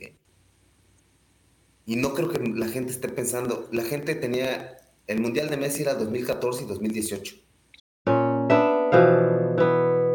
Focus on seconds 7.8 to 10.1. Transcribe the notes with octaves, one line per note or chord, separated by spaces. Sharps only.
A#2 C#4
B3 D4 E5
B2 E3 F3 F5
E3 B3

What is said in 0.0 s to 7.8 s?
¿eh? Y no creo que la gente esté pensando. La gente tenía. El mundial de Messi era 2014 y 2018.